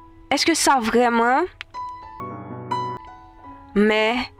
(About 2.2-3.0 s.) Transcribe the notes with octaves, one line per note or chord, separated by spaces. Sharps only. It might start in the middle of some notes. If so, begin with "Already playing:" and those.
Already playing: G2 B2 C#6
B1
B2
B2 B5